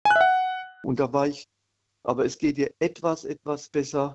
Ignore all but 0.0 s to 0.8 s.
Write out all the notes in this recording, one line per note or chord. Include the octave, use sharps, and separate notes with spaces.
G#5
F#6
E5
F#5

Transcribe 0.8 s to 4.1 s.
Und da war ich aber es geht ihr etwas, etwas besser.